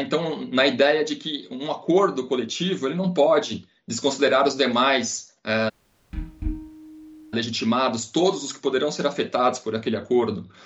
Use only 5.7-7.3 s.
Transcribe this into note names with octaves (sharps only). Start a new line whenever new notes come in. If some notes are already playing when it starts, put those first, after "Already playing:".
D#4
D#4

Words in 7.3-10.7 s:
legitimados, todos os que poderão ser afetados por aquele acordo.